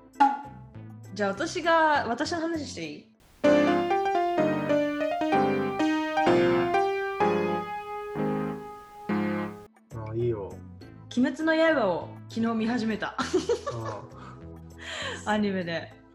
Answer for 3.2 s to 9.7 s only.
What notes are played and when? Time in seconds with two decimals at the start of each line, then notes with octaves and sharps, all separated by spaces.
3.44 G#2 F3 G#3 C4 D4 D5
3.67 F4 F5
3.90 G4 G5
4.05 G5
4.15 F4 F5
4.38 G2 D3 G3 A#3 D#4 D#5
4.69 D4 D5
5.01 D#5
5.11 F5
5.21 D#4 D#5
5.32 G2 D3 G#3 C4 G4 G5
5.79 D#4 D#5
6.17 G5
6.26 C2 A#2 F3 C4 F4 F5
6.74 G4 G5
7.20 G2 F3 G#3 G#4 G#5
8.15 D#2 D#3 G#3 C4
9.09 G#2 F3 G#3